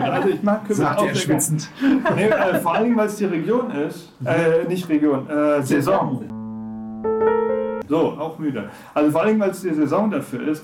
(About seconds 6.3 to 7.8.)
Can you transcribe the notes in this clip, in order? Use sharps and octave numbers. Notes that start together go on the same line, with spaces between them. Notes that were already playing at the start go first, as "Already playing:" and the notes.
Already playing: A2
A4
A4
A#4
C5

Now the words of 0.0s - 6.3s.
Also ich mag Kürbis Sagt auch er schwitzend. Nee, äh, vor Dingen, weil es die Region ist. Äh, nicht Region, äh, Saison.